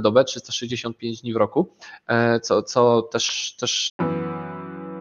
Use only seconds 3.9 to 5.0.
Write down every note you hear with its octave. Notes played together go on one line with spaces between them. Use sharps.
F#2 E3 B3